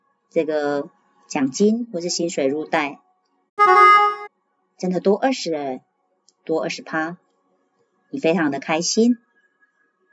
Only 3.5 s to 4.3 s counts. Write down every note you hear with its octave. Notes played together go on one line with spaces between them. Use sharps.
G#4
F#4
G#4